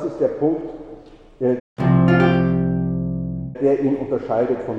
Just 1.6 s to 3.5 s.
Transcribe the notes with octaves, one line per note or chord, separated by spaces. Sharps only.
C2 C3 F3
F4
G4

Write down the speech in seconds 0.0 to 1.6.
ist der Punkt, äh,